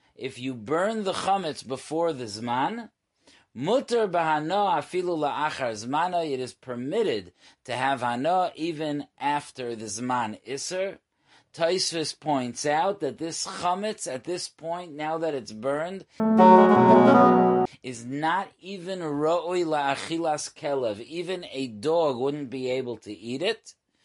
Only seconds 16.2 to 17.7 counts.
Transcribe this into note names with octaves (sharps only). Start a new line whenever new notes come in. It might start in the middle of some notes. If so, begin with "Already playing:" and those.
Already playing: A3
F#3 F#4
G#3
G#3
B2 F#3
A3
G#3
C#4
F#3 B3